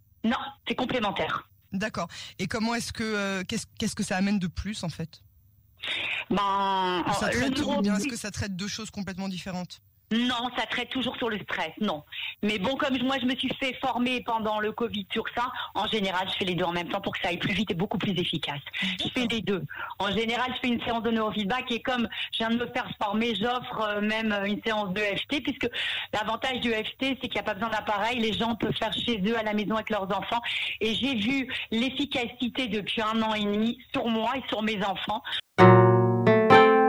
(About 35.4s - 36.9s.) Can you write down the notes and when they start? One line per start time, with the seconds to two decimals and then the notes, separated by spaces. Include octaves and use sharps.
35.58 A#2 F#3 F#5
36.27 A3
36.50 C4 A4 G5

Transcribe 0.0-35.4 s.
Non, c'est complémentaire. D'accord. Et comment est-ce que euh, qu'est-ce qu'est-ce que ça amène de plus en fait? Ben, ça traite, ou bien est-ce que ça traite deux choses complètement différentes? Non, ça traite toujours sur le stress, non. Mais bon, comme moi je me suis fait former pendant le Covid sur ça, en général je fais les deux en même temps pour que ça aille plus vite et beaucoup plus efficace. Je fais les deux. En général, je fais une séance de neurofeedback et comme je viens de me faire former, j'offre euh, même une séance de FT puisque l'avantage du FT c'est qu'il n'y a pas besoin d'appareil, les gens peuvent faire chez eux à la maison avec leurs enfants. Et j'ai vu l'efficacité depuis un an et demi sur moi et sur mes enfants.